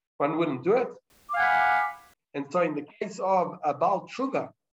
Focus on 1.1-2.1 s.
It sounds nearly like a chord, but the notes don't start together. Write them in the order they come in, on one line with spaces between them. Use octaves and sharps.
D6 F5 G#5 F#5 B5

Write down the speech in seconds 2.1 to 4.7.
And so in the case of a Baal Tshuva,